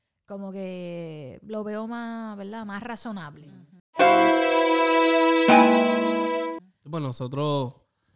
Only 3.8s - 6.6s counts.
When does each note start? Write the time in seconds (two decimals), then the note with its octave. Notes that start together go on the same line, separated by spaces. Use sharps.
3.99 B2 G3 E4 F#4 C5 F5
4.29 B4
5.48 G#3 A#3 D#4 G5 G#5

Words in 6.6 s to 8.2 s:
Pues nosotros,